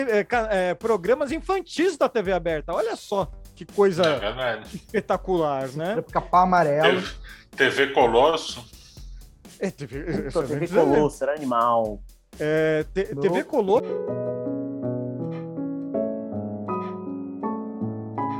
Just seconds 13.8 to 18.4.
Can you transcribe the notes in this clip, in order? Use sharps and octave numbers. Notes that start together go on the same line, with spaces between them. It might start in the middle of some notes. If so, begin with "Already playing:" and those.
Already playing: F#3 A4 C#5
G#4 B4
B2 B4 D#5
B4 D#5
C#4
B2
E3
C#4
A3 C#5 E5
G#2
F#3 B5 D#6
C#4
A3 A5 C#6
A2
C#3 G#5 B5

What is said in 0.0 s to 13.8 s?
é, é, programas infantis da TV aberta. Olha só que É coisa verdade. espetacular, né? Capá amarelo. TV, TV Colosso. É, TV, Puta, TV né? Colosso, era animal. É, te- Meu- TV Colosso.